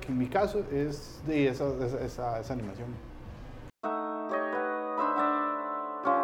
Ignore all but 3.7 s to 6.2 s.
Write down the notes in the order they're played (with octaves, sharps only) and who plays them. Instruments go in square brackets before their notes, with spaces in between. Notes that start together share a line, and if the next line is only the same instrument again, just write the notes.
[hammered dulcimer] A3 D#4 E5 F#5
G4 C#5 D#5
B4 F#5
D4 C5 E5 B5
D5 E5 F#5
F3 C#4 G4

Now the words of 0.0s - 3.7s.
que en mi caso es de esa, esa, esa- esa animación.